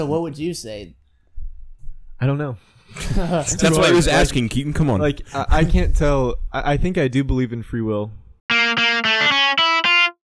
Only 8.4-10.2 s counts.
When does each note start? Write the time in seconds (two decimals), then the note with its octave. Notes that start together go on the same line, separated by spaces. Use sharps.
8.51 A#3
8.78 A#3
9.05 A3
9.21 D4
9.32 C#4
9.59 E4
9.85 F4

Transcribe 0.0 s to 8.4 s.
So what would you say? I don't know That's what I hard. was Like- asking, Keaton. Come on. like I, I can't tell. I, I think I do believe in free will